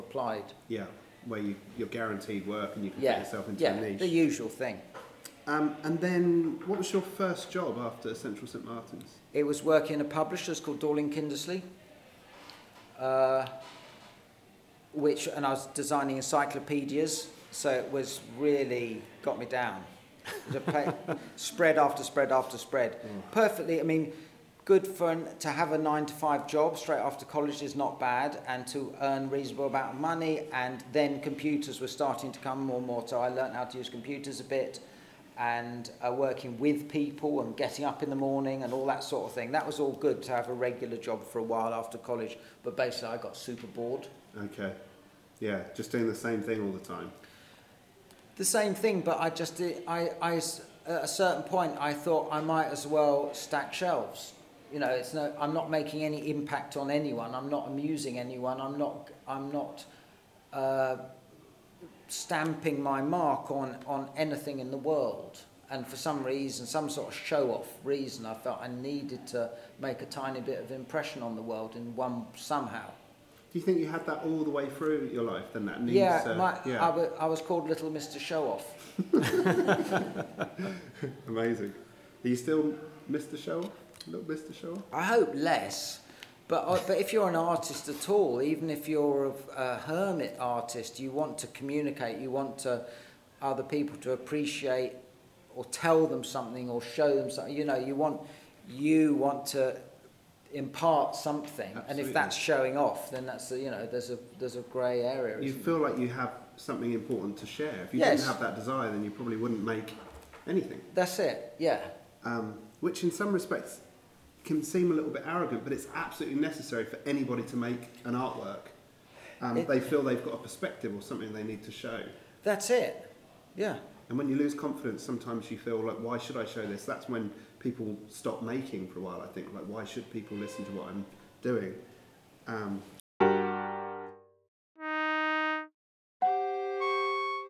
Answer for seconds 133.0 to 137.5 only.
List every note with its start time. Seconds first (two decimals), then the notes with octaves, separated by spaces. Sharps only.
133.20 G2 F#4 G4 A#4 F#5
134.78 D#4
136.22 G4 C5 F#5
136.81 C#6